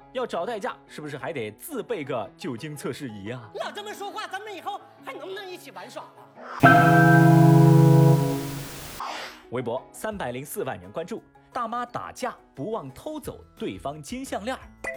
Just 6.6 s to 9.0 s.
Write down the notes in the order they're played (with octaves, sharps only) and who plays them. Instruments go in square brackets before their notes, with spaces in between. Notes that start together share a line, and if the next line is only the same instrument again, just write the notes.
[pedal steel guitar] C#3 E3 F5 E6 G6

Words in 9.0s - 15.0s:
微博三百零四万人关注，大妈打架不忘偷走对方金项链。